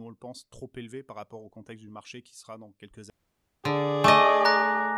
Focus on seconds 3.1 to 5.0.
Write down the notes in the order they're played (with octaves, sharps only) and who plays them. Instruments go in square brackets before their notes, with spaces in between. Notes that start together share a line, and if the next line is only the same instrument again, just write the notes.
[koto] D3 [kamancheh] G#4 D5
[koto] A3 D#5 [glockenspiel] G#5 D6 A#6
[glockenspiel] A#5 F#6 A#6